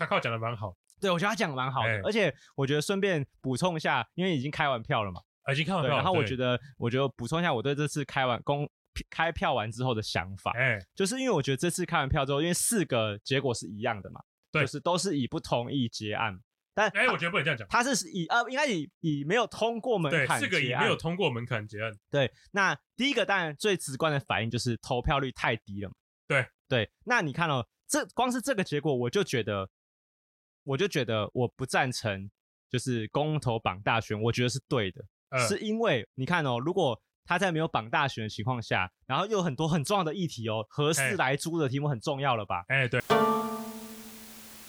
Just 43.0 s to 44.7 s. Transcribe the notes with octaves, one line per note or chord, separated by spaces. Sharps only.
A3 A#3 D5